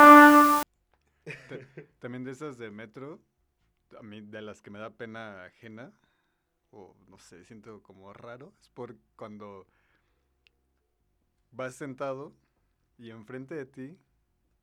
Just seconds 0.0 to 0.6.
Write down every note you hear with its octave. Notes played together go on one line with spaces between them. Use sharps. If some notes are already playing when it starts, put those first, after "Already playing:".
Already playing: D4